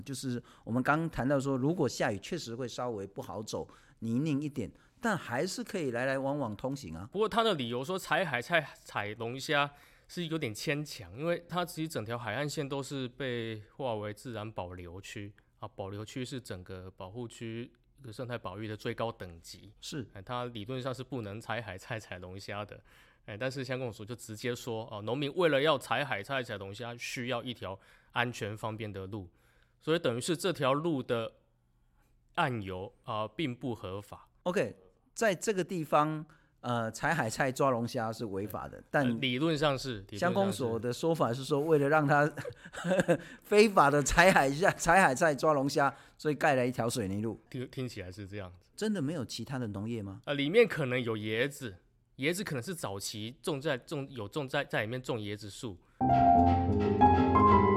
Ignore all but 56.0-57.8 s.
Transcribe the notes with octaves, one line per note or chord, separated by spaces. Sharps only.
C2 G5
F5
C2 G5
F5
F2 G5
F2
G#2
G3
F2 G#5
F2
G#2 C6
G3 B5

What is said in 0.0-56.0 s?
就是我们刚刚谈到说，如果下雨，确实会稍微不好走，泥泞一点。但还是可以来来往往通行啊。不过他的理由说采海菜、采龙虾是有点牵强，因为它其实整条海岸线都是被划为自然保留区啊，保留区是整个保护区一个生态保育的最高等级。是，哎，它理论上是不能采海菜、采龙虾的。哎，但是乡公所就直接说啊，农民为了要采海菜、采龙虾，需要一条安全方便的路，所以等于是这条路的案由啊，并不合法。OK。在这个地方，呃，采海菜抓龙虾是违法的，但理论上是。乡公所的说法是说，为了让他非法的采海下采海菜抓龙虾，所以盖了一条水泥路。听听起来是这样子。真的没有其他的农业吗？呃，里面可能有椰子，椰子可能是早期种在种有种在在里面种椰子树，